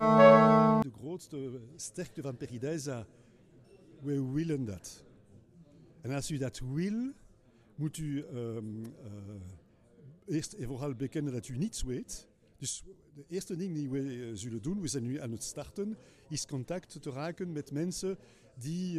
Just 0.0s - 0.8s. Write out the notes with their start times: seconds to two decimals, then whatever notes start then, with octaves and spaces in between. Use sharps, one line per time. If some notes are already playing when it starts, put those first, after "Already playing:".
Already playing: D#3 A3
0.17 C#5